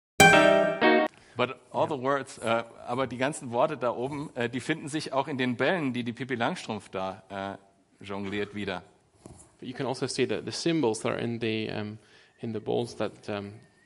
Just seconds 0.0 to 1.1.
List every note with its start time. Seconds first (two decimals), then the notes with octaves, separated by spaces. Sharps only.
0.20 G5
0.33 G3 D#4 E5
0.82 A#3 D#4 F#4